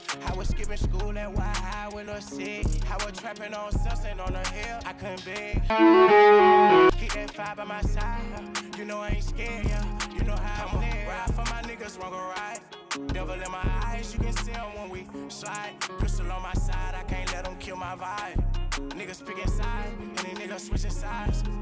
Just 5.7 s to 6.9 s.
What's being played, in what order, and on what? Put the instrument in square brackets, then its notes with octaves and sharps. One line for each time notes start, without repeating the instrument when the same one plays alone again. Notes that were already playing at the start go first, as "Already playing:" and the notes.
Already playing: [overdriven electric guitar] A3
[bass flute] E4
F#4
[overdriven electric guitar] G#3 [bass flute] G#4
[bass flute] F#4
[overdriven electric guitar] E3 [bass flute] F#4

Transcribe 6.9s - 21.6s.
Keep that five by my side, you know I ain't scared, yeah. You know how I'm I'ma live. Ride for my niggas, wrong or right. Devil in my eyes, you can see 'em when we slide. Pistol on my side, I can't let 'em kill my vibe. Niggas sides, and these niggas switching sides.